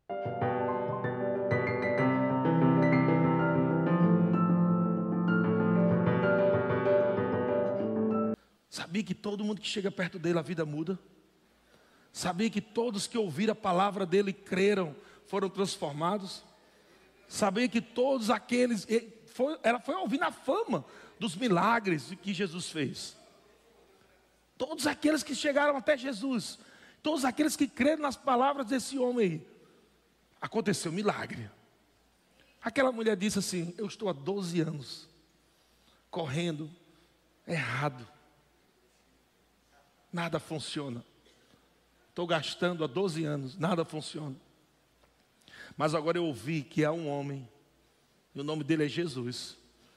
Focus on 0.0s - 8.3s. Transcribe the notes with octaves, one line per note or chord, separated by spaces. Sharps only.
G3 F5
B2 F5
B2 G5
G3 A5
G3 C6
B2 C6
B2 A6
G3
G3
B2 B6
B2 C7
G3 B6
C3 B6
G3
C3
E3
C3
G3
B6
C3 C7
E3
C3
G3 F6
C3
E3
F3
A2
A2
F3 E6
F3
A2
A2
F3
F3
A2 F6
A2
F3
G3
B2
B2
G3 F6
G3
B2
B2
G3
G3
B2
B2
G3
G3
A2
A2
G3 E6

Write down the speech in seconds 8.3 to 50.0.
Sabia que todo mundo que chega perto dele a vida muda? Sabia que todos que ouviram a palavra dele creram foram transformados? Sabia que todos aqueles. Ela foi ouvir a fama dos milagres que Jesus fez. Todos aqueles que chegaram até Jesus, todos aqueles que creram nas palavras desse homem aí, aconteceu um milagre. Aquela mulher disse assim: Eu estou há 12 anos correndo errado, nada funciona. Estou gastando há 12 anos, nada funciona. Mas agora eu ouvi que há um homem, e o nome dele é Jesus,